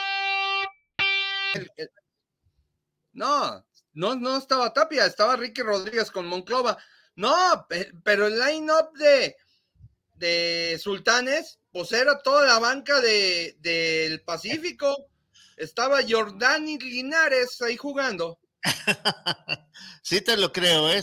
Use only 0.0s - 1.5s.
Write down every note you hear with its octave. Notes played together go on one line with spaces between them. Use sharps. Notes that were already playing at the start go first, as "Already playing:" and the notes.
Already playing: G4
G4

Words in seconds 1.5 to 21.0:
el- No, no, no estaba Tapia, estaba Ricky Rodríguez con Monclova. No, pe- pero el line-up de, de Sultanes, pues era toda la banca de, del Pacífico. Estaba Jordani Linares ahí jugando. Sí te lo creo, ¿eh?